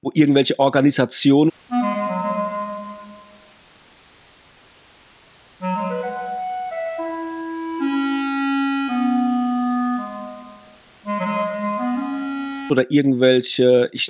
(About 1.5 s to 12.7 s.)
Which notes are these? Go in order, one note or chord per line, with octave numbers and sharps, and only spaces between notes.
B3
G#3
G#3
F#3
G#3
G#3
G#3
G#3
F#3
G#3
B4
F#5
E5
E4
C#4
B3
G#3
G#3
F#3
G#3
G#3
B3
C#4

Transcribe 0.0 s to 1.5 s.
wo irgendwelche Organisationen